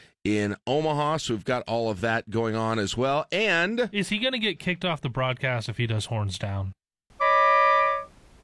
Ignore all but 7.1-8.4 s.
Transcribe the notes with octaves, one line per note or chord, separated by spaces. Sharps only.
C#5 D#5 B5 D6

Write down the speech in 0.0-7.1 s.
in Omaha. So we've got all of that going on as well. And Is he going to get kicked off the broadcast if he does horns down?